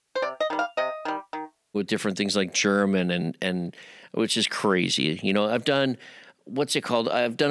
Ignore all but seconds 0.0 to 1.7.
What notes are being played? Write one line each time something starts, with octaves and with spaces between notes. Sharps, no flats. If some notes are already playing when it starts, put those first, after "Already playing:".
C5
C3 D5
D#5
D#3 G3
F5
C3 D#5
D#3 G3
D#3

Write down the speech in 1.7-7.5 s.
with different things like german and and which is crazy you know i've done what's it called i've done